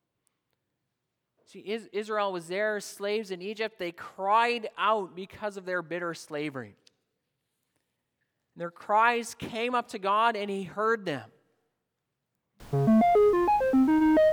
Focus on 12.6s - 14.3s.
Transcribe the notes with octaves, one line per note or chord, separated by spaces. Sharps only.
C#3
A3
F5
G#4
F4
G#5
C5
C4
D#4
D#4
D#5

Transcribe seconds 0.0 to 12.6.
See, Israel was there, slaves in Egypt. They cried out because of their bitter slavery. Their cries came up to God, and He heard them.